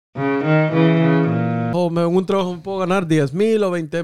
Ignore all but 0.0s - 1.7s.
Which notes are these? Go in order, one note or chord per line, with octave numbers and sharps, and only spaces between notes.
C#3
D#3
C#3 E3
C#3
A#2